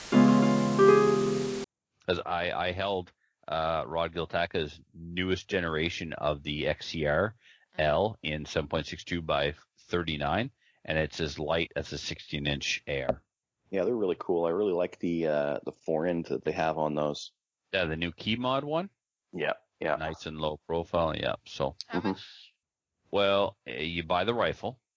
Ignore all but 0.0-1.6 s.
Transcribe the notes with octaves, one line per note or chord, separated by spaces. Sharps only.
C#3 E3 G#3 B3 F4
F4
F4
G4
G#4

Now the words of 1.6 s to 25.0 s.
because I, I held uh, Rod Giltaca's newest generation of the XCR L in 7.62 by 39, and it's as light as a 16 inch AR. Yeah, they're really cool. I really like the uh, the forend that they have on those. Yeah, the new key mod one, Yeah, yeah. nice and low profile. Yeah. So, How Mhm. much? well, eh, you buy the rifle,